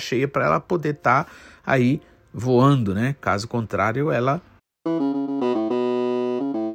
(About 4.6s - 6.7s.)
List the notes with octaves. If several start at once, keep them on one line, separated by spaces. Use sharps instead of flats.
E3
C#3
C#3
C#3
B2
A2
B2
C#3
A2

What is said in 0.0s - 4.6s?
cheia para ela poder estar tá aí voando, né? Caso contrário, ela